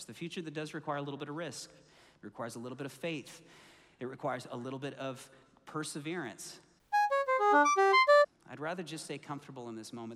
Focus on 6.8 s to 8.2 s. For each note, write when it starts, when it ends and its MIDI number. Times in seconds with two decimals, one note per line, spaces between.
6.93 7.05 80
7.11 7.21 73
7.27 7.37 72
7.39 7.52 68
7.53 7.62 62
7.65 7.73 86
7.77 7.91 67
7.93 8.02 84
8.08 8.21 74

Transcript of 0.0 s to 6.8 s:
The future that does require a little bit of risk, it requires a little bit of faith, it requires a little bit of perseverance.